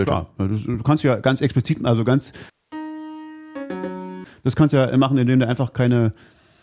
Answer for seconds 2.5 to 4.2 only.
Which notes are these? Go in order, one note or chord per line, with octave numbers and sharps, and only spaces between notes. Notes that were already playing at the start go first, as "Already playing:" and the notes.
D#4
C#4
F#3
F#3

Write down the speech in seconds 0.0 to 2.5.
Klar, du, du kannst ja ganz explizit, also ganz,